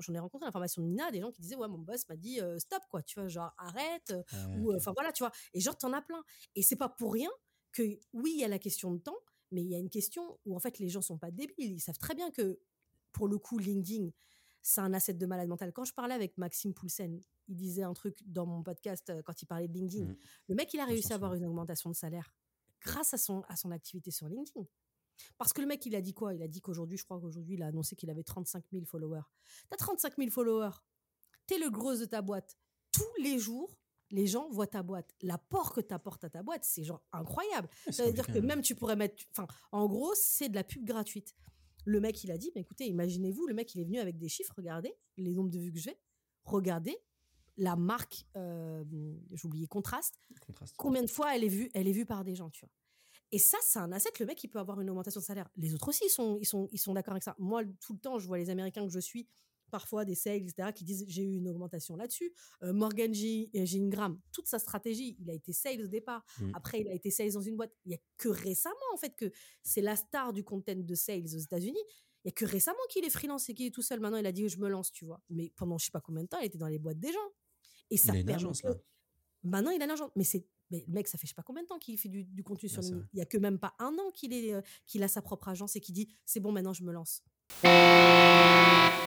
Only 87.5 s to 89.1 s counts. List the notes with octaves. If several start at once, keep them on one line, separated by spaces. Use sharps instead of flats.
F3 E4 F#4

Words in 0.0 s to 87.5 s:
J'en ai rencontré la formation Nina, des gens qui disaient, ouais, mon boss m'a dit euh, stop quoi, tu vois, genre arrête. euh, Ouais, ou ok. enfin voilà, tu vois. Et genre t'en as plein. Et c'est pas pour rien que oui, il y a la question de temps, mais il y a une question où en fait les gens sont pas débiles. Ils savent très bien que pour le coup, LinkedIn, c'est un asset de malade mental. Quand je parlais avec Maxime Poulsen, il disait un truc dans mon podcast euh, quand il parlait de LinkedIn. Mhm. Le mec, il a réussi à avoir une augmentation de salaire grâce à son, à son activité sur LinkedIn. Parce que le mec, il a dit quoi? Il a dit qu'aujourd'hui, je crois qu'aujourd'hui, il a annoncé qu'il avait 35 000 followers. T'as 35 000 followers. T'es le gros de ta boîte. Tous les jours, les gens voient ta boîte. L'apport que t'apportes à ta boîte, c'est genre incroyable. Ça veut dire que même tu pourrais mettre. Enfin, en gros, c'est de la pub gratuite. Le mec, il a dit, mais écoutez, imaginez-vous, le mec, il est venu avec des chiffres, regardez les nombres de vues que j'ai, regardez la marque, euh, j'ai oublié, Contraste, Contraste. combien de fois elle est vue, elle est vue par des gens, tu vois. Et ça, c'est un asset. Le mec, il peut avoir une augmentation de salaire. Les autres aussi, ils sont, ils sont, ils sont d'accord avec ça. Moi, tout le temps, je vois les Américains que je suis, parfois des sales, etc., qui disent j'ai eu une augmentation là-dessus. Euh, Morgan G, Ingram, toute sa stratégie, il a été sales au départ. Mm. Après, il a été sales dans une boîte. Il y a que récemment, en fait, que c'est la star du content de sales aux États-Unis. Il y a que récemment qu'il est freelance et qu'il est tout seul. Maintenant, il a dit je me lance, tu vois. Mais pendant je sais pas combien de temps, il était dans les boîtes des gens. Et ça Il a une agence, là. Maintenant, il a l'argent. Mais c'est mais le mec, ça fait je sais pas combien de temps qu'il fait du, du contenu sur LinkedIn. Il y a que même pas un an qu'il est euh, qu'il a sa propre agence et qu'il dit c'est bon maintenant je me lance.